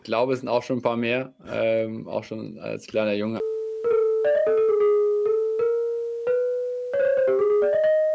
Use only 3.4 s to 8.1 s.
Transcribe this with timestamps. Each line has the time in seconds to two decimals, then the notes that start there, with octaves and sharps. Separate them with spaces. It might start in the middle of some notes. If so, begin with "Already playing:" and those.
Already playing: A4
3.84 A#4
3.91 A4
4.25 D5
4.35 D#5
4.47 A4
4.57 A4
4.69 G#4
4.80 G#4
5.26 A4
5.59 A#4
6.27 B4
6.94 C#5
7.00 C5
7.05 C#5
7.17 C5
7.28 G4
7.39 G#4
7.50 G#4
7.62 D5
7.73 D#5
7.84 D#5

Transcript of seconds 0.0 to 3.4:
glaube, es sind auch schon ein paar mehr. Ähm, auch schon als kleiner Junge